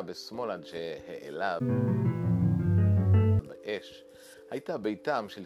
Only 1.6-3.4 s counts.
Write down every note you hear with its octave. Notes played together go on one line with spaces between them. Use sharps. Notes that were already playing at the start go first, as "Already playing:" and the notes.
Already playing: C3 B3
A2
F#3
A#2 E3
F2 A2
A2 D3
F3
G2
G#3
F#2
A3